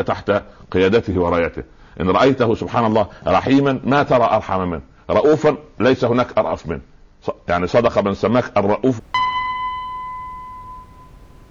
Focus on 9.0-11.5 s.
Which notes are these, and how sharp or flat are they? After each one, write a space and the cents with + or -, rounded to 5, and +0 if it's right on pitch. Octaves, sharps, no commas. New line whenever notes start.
B5 +35